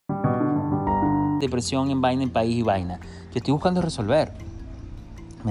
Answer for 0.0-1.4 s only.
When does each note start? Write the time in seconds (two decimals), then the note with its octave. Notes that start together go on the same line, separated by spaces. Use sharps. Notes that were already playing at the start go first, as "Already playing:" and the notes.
0.09 G3
0.24 B2
0.40 D3
0.56 G2
0.72 G3
0.86 G1 A#5
1.02 D3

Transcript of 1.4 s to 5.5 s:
depresión, en vaina, en país y vaina? Yo estoy buscando resolver. ¿Me